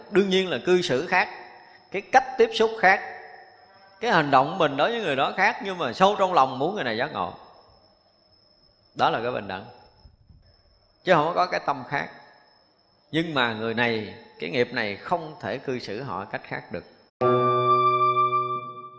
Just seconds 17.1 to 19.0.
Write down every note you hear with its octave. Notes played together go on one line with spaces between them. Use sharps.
B2 D6